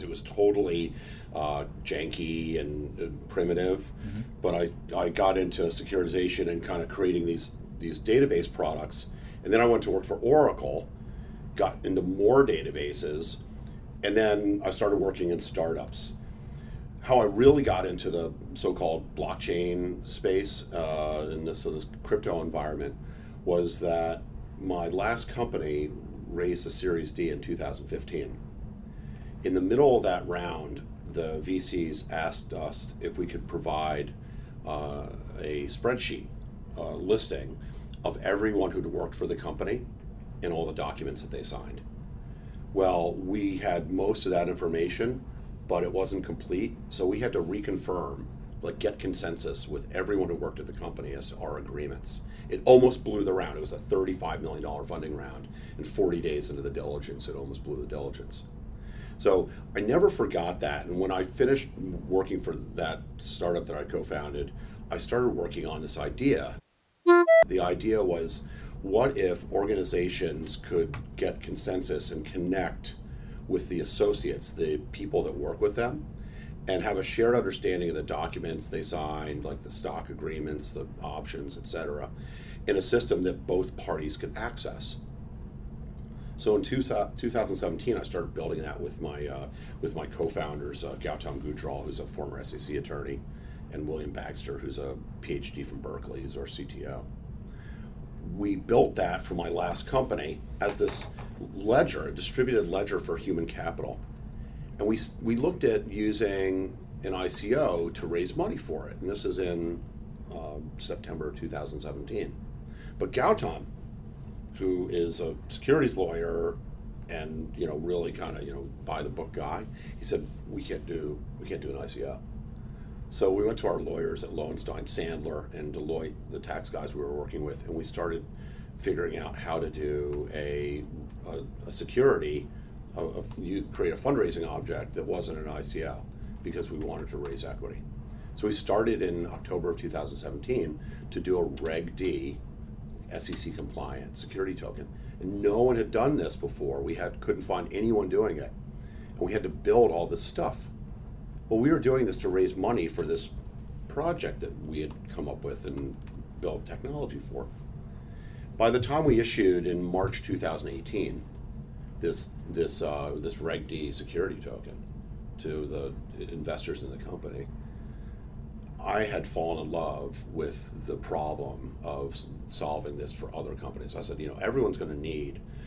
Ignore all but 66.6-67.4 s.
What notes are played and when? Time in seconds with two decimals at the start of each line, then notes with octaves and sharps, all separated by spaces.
67.06 F4
67.27 E5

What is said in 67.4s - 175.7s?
The idea was what if organizations could get consensus and connect with the associates, the people that work with them, and have a shared understanding of the documents they signed, like the stock agreements, the options, etc., in a system that both parties could access. So in two, 2017, I started building that with my uh, with my co-founders, uh, Gautam Gujral, who's a former SEC attorney, and William Baxter, who's a PhD from Berkeley, who's our CTO. We built that for my last company as this ledger, a distributed ledger for human capital, and we we looked at using an ICO to raise money for it, and this is in uh, September of 2017. But Gautam, who is a securities lawyer and you know really kind of you know by the book guy, he said we can't do we can't do an ICO. So we went to our lawyers at Lowenstein, Sandler, and Deloitte, the tax guys we were working with, and we started figuring out how to do a, a, a security, a, a, you create a fundraising object that wasn't an ICO because we wanted to raise equity. So we started in October of 2017 to do a Reg D, SEC compliant security token, and no one had done this before. We had couldn't find anyone doing it, and we had to build all this stuff. Well, we were doing this to raise money for this project that we had come up with and built technology for. By the time we issued in March 2018 this this uh, this Reg D security token to the investors in the company, I had fallen in love with the problem of solving this for other companies. I said, you know, everyone's going to need